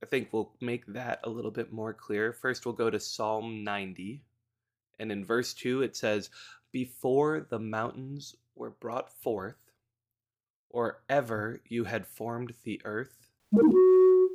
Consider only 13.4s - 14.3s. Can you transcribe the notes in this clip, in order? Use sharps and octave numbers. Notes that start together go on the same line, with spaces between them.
G#3
A#4
D#4
A#3
F#4